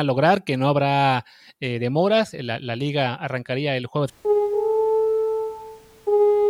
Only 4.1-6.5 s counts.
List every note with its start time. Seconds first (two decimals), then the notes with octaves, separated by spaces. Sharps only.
4.25 G#4
4.55 A4
6.08 G#4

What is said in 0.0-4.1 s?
lograr, que no habrá eh, demoras. La, liga arrancaría el jueves